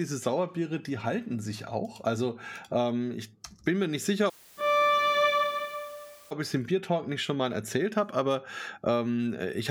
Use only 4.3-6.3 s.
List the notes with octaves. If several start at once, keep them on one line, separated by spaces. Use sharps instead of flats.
D5